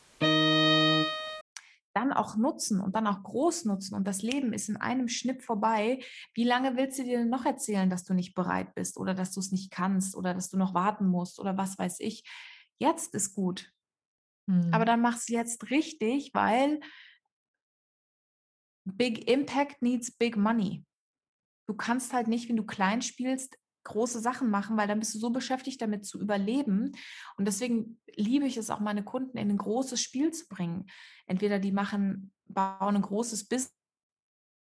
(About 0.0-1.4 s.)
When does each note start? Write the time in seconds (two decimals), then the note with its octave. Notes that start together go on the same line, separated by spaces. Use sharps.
0.22 D#3 D#5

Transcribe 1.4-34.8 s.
dann auch nutzen und dann auch groß nutzen. Und das Leben ist in einem Schnipp vorbei. Wie lange willst du dir denn noch erzählen, dass du nicht bereit bist oder dass du es nicht kannst oder dass du noch warten musst oder was weiß ich? Jetzt ist gut. Mhm. Aber dann mach es jetzt richtig, weil Big Impact needs big money. Du kannst halt nicht, wenn du klein spielst, große Sachen machen, weil dann bist du so beschäftigt damit zu überleben. Und deswegen liebe ich es auch, meine Kunden in ein großes Spiel zu bringen. Entweder die machen, bauen ein großes Business